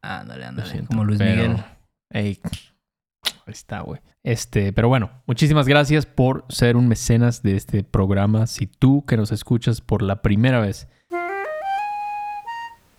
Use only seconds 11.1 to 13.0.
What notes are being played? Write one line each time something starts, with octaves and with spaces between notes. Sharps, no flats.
F4
G4
D#5
G5
G#5
A#5